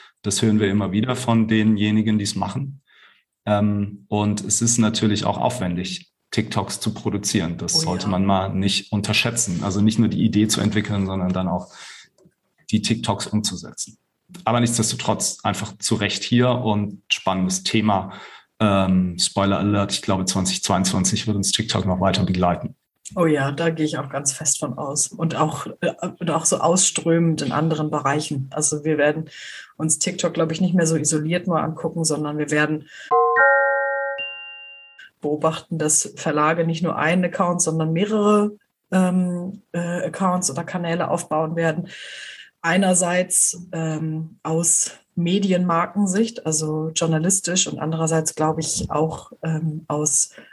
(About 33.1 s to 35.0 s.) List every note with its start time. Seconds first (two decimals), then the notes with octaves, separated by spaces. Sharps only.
33.11 A#4 F#5 C6
33.36 C#5 G#5 F6 G6 A#6
34.18 F7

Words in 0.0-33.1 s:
Das hören wir immer wieder von denjenigen, die es machen. Ähm, und es ist natürlich auch aufwendig, TikToks zu produzieren. Das oh, sollte ja. man mal nicht unterschätzen. Also nicht nur die Idee zu entwickeln, sondern dann auch die TikToks umzusetzen. Aber nichtsdestotrotz einfach zu Recht hier und spannendes Thema. Ähm, Spoiler Alert, ich glaube 2022 wird uns TikTok noch weiter begleiten. Oh ja, da gehe ich auch ganz fest von aus. Und auch, äh, und auch so ausströmend in anderen Bereichen. Also wir werden uns TikTok, glaube ich, nicht mehr so isoliert nur angucken, sondern wir werden